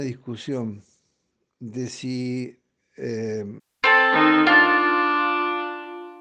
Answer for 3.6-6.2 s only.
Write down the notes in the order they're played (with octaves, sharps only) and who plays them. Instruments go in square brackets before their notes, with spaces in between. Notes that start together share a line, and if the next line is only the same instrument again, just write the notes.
[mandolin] C4 A4 A5
[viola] D#3 D#4
[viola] D4 [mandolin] F4